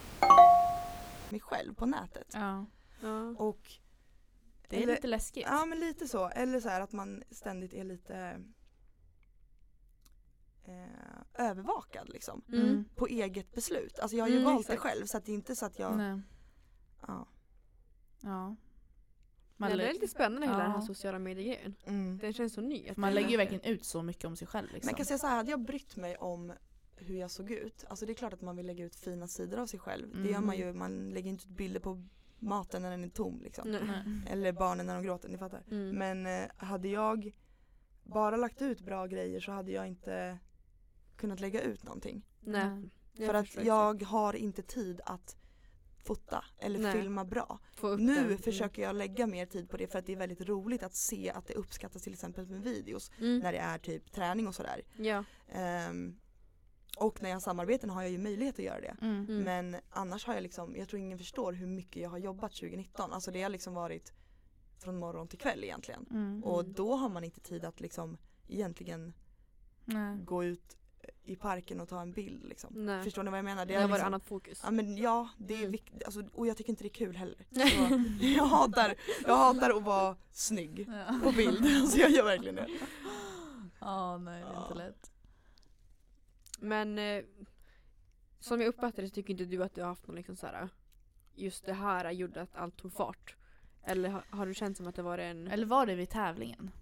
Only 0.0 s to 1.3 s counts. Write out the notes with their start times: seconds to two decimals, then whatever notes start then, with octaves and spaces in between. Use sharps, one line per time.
0.23 G5
0.30 C#6
0.38 F5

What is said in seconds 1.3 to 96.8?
mig själv på nätet. ja. Ja. Och Det är Eller- lite läskigt. Ja men lite så, eller så här att man ständigt är lite eh, övervakad liksom. Mm. På eget beslut. Alltså jag har ju Mm, valt exakt. det själv så att det är inte så att jag, Nej. ja. Ja. Man, Men det är lite spännande hela den här sociala medier-grejen. Mm. Den känns så ny. att man lägger ju verkligen ut så mycket om sig själv Men liksom. jag kan säga så här, hade jag brytt mig om hur jag såg ut, alltså det är klart att man vill lägga ut fina sidor av sig själv. Det gör Mm. man ju, man lägger inte ut bilder på maten när den är tom liksom. Nej. Nej. Eller barnen när de gråter, ni fattar. Mm. Men eh, hade jag bara lagt ut bra grejer så hade jag inte kunnat lägga ut någonting. Nej. Jag För att jag har inte tid att fota eller Nej. filma bra. Nu den. försöker jag lägga mer tid på det för att det är väldigt roligt att se att det uppskattas till exempel med videos Mm. när det är typ träning och sådär. Ja. Ehm, och när jag har samarbeten har jag ju möjlighet att göra det. Mm. Mm. Men annars har jag liksom, jag tror ingen förstår hur mycket jag har jobbat 2019. Alltså det har liksom varit från morgon till kväll egentligen. Mm. Och då har man inte tid att liksom egentligen Nej. gå ut i parken och ta en bild liksom. Nej. Förstår ni vad jag menar? Det är har varit liksom, annat fokus. Ja men ja, det är viktigt. Alltså, och jag tycker inte det är kul heller. Så, jag, hatar, jag hatar att vara snygg Ja. på bild. Alltså jag gör verkligen det. Ja, nej det är inte Ja. lätt. Men eh, som jag uppfattar det så tycker inte du att du har haft någon liksom så här. Just det här gjorde att allt tog fart. Eller har, har du känt som att det var en... Eller var det vid tävlingen?